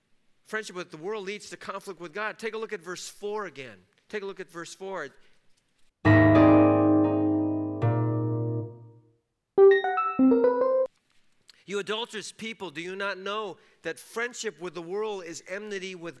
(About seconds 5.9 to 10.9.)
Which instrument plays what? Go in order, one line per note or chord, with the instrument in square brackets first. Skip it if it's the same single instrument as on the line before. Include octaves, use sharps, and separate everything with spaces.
[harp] D#2 G#2 D#4 E5 B5 A#6
C4 D#4 G#4 D5
D#4
A#2
[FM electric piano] G4
A#6
F#5
E6
C4
A#4
B4
C5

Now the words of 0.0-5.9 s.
Friendship with the world leads to conflict with God. Take a look at verse 4 again. Take a look at verse 4.